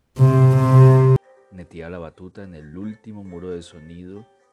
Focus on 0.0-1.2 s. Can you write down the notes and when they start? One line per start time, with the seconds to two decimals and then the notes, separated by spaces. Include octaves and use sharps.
0.18 C3
0.57 C3